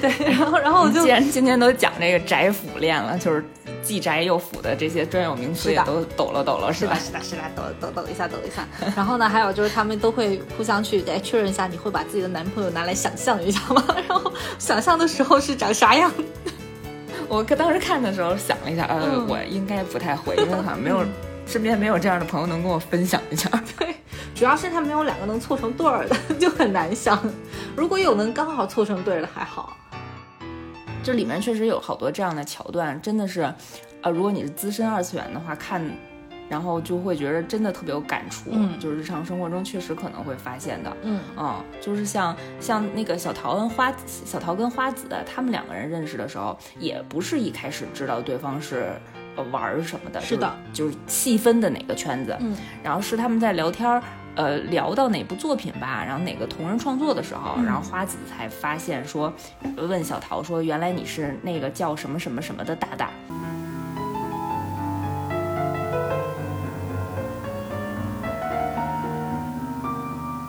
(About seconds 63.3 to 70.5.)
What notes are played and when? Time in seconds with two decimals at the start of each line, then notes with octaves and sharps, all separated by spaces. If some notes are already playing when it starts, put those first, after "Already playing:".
Already playing: F2 E3 B5
63.42 E3
63.69 C3
63.97 G#3 B5
64.14 A5
64.23 E3
64.32 G#5
64.49 G1 A5
64.77 G2
65.03 D3 G#5
65.30 F3 E5
65.56 D3 F5
65.74 E5
65.83 D3
65.93 B4
66.10 D#3 C5
66.37 G1
66.63 F#2
66.90 F#2
67.17 A#1 C5
67.44 G#2 C#5
67.70 G#2 D5
67.97 A#1
68.23 D#2 E5
68.42 F#5
68.50 D#3 F5
68.59 F#5
68.77 D#2 A#5
69.04 D#3
69.30 E2
69.57 C3
69.84 D#3 D6
70.11 E2